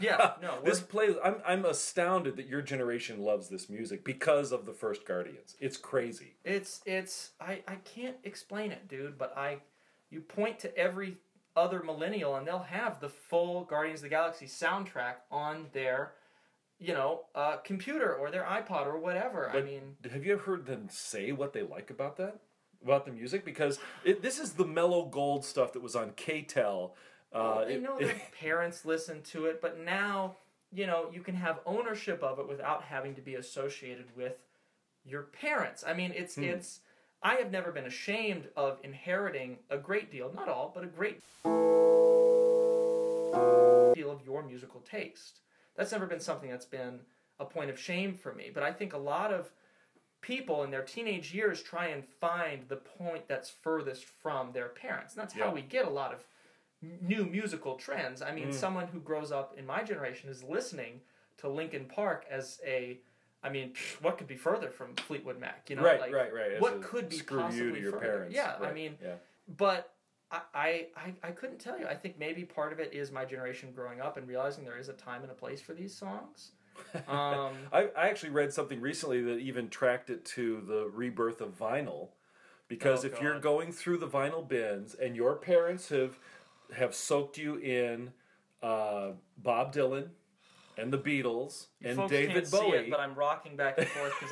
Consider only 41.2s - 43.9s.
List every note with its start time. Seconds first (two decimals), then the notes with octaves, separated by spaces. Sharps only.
41.45 E3 A3 E4
43.33 B2 B3 F4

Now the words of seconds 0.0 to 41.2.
Yeah, no, this play, I'm, I'm astounded that your generation loves this music because of the first Guardians. It's crazy. It's it's I, I can't explain it, dude, but I you point to every other millennial and they'll have the full Guardians of the Galaxy soundtrack on their you know, uh, computer or their iPod or whatever. I mean, have you ever heard them say what they like about that? About the music? Because it, this is the mellow gold stuff that was on KTEL. Uh, it- know their parents listen to it, but now, you know, you can have ownership of it without having to be associated with your parents. I mean, it's Hmm. it's I have never been ashamed of inheriting a great deal, not all, but a great